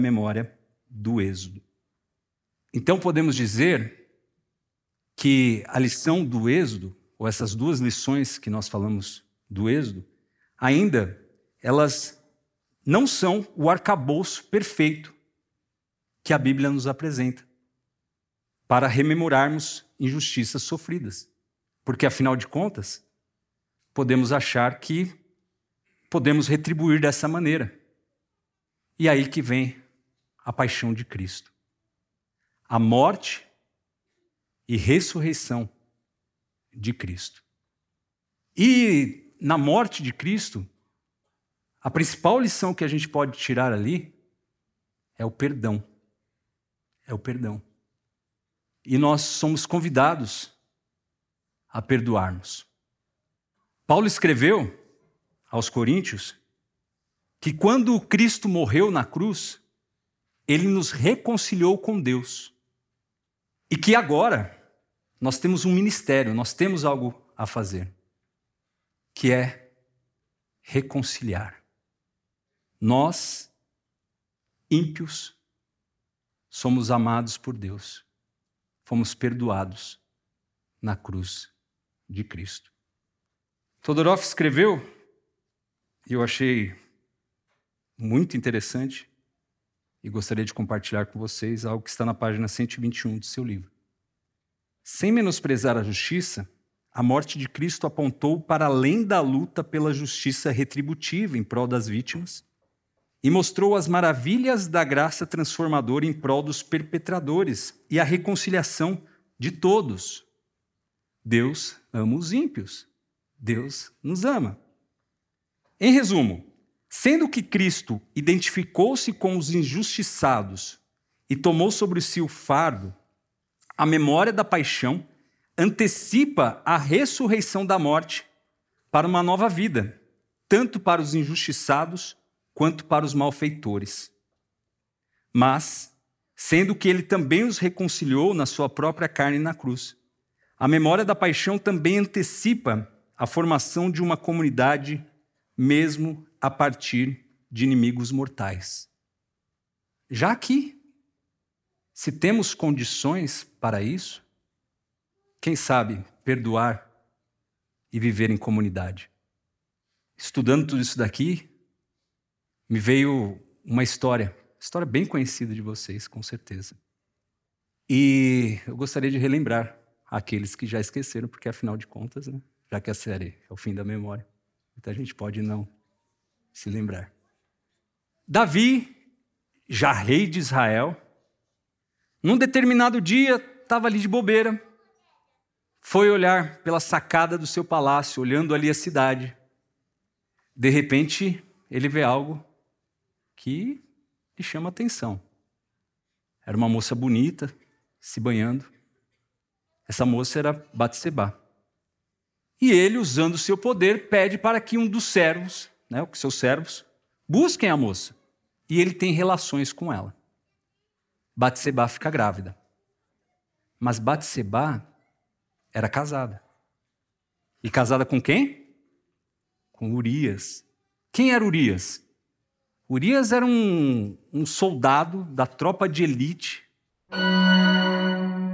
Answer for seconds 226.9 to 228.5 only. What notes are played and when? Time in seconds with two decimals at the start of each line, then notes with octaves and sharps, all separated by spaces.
227.13 F#3 D#4 B5 F#6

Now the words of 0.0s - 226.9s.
memória do Êxodo. Então, podemos dizer que a lição do Êxodo, ou essas duas lições que nós falamos do Êxodo, ainda elas não são o arcabouço perfeito que a Bíblia nos apresenta para rememorarmos injustiças sofridas. Porque, afinal de contas, podemos achar que podemos retribuir dessa maneira. E aí que vem a paixão de Cristo. A morte e ressurreição de Cristo. E na morte de Cristo, a principal lição que a gente pode tirar ali é o perdão. É o perdão. E nós somos convidados a perdoarmos. Paulo escreveu aos Coríntios que quando Cristo morreu na cruz, ele nos reconciliou com Deus. E que agora nós temos um ministério, nós temos algo a fazer, que é reconciliar. Nós, ímpios, somos amados por Deus, fomos perdoados na cruz de Cristo. Todorov escreveu, e eu achei muito interessante, e gostaria de compartilhar com vocês algo que está na página 121 do seu livro. Sem menosprezar a justiça, a morte de Cristo apontou para além da luta pela justiça retributiva em prol das vítimas e mostrou as maravilhas da graça transformadora em prol dos perpetradores e a reconciliação de todos. Deus ama os ímpios. Deus nos ama. Em resumo, sendo que Cristo identificou-se com os injustiçados e tomou sobre si o fardo, a memória da paixão antecipa a ressurreição da morte para uma nova vida, tanto para os injustiçados quanto para os malfeitores. Mas, sendo que ele também os reconciliou na sua própria carne na cruz, a memória da paixão também antecipa a formação de uma comunidade, mesmo a partir de inimigos mortais. Já que, se temos condições para isso, quem sabe perdoar e viver em comunidade. Estudando tudo isso daqui, me veio uma história, história bem conhecida de vocês, com certeza. E eu gostaria de relembrar aqueles que já esqueceram, porque afinal de contas, né? já que a série é o fim da memória. Muita gente pode não se lembrar. Davi, já rei de Israel, num determinado dia estava ali de bobeira, foi olhar pela sacada do seu palácio, olhando ali a cidade. De repente, ele vê algo que lhe chama atenção. Era uma moça bonita, se banhando. Essa moça era Batseba. E ele, usando o seu poder, pede para que um dos servos, né, seus servos, busquem a moça. E ele tem relações com ela. Batseba fica grávida. Mas Batseba era casada. E casada com quem? Com Urias. Quem era Urias? Urias era um, um soldado da tropa de elite